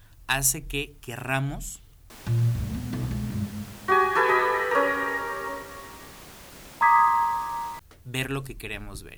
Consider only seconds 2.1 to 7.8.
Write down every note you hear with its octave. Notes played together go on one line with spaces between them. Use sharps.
A#2
D2 G2
B3
B1
C#2
G2 G#3
F#4 G4 G#5
G4 A4 B4 G#5
D#5 B5
C#4 A#4
A#5 C6 D6 D#6 G#6 B6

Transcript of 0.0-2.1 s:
hace que querramos